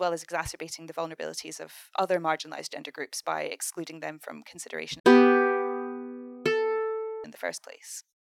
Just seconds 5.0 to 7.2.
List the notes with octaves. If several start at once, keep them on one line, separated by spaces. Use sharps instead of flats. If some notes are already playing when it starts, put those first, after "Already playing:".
B3 G4
A4